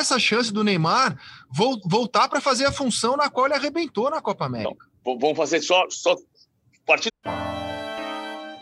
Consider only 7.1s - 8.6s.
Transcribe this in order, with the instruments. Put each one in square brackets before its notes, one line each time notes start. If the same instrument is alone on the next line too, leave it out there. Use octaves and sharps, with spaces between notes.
[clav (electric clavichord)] F2 A2 [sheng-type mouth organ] A3 E5 [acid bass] D4 [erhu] G5
[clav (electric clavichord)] C#4 [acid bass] D#4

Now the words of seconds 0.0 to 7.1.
essa chance do Neymar voltar para fazer a função na qual ele arrebentou na Copa América. Não, vamos fazer só, só partir